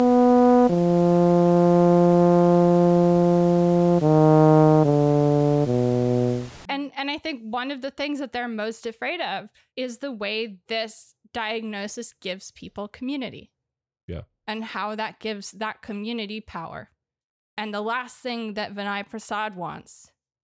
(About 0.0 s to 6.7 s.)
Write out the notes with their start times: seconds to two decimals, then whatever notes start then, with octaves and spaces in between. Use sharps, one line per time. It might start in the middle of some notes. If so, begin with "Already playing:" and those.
Already playing: B3
0.69 F3
4.01 D#3
4.85 D3
5.66 B2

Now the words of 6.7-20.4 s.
and and I think one of the things that they're most afraid of is the way this diagnosis gives people community. Yeah. And how that gives that community power. And the last thing that Vinay Prasad wants